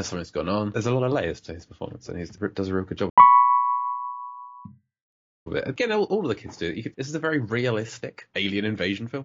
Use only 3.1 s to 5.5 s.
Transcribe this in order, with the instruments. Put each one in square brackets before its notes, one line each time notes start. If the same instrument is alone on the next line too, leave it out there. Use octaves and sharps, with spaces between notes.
[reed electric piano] B5 C#6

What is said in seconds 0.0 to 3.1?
Something's gone on. There's a lot of layers to his performance, and he does a real good job